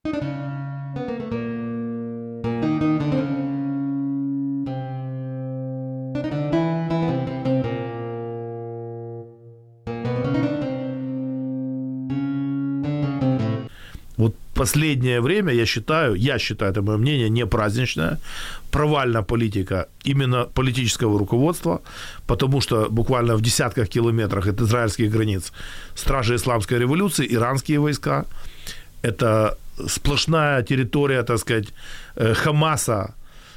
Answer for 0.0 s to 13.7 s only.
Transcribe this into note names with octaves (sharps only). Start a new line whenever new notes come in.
D#4
D4
C#3 C#4
B3
A#3
A3
A#2 A#3
A#2 A#3
D#3 D#4
D#3 D#4
D3 D4
C4
C#3 C#4
C3 C4
D4
D#4
D3 D4
E3 E4
E3 E4
B3
C3 C4
C3 C4
C3 C4
A#2 A#3
A#2 A#3
B2 B3
C4
C#3 C#4
D#4
D3 D4
C3 C4
C#3 C#4
D3 D4
C#3 C#4
C3 C4
A2 A3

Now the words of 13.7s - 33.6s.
Вот последнее время, я считаю, я считаю, это мое мнение, не праздничная, провальная политика именно политического руководства, потому что буквально в десятках километрах от израильских границ стражи исламской революции, иранские войска, это сплошная территория, так сказать, э, Хамаса,